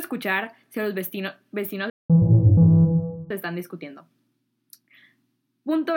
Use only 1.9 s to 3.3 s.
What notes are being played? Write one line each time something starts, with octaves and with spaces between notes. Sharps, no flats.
E3
A2
A2
G2
E3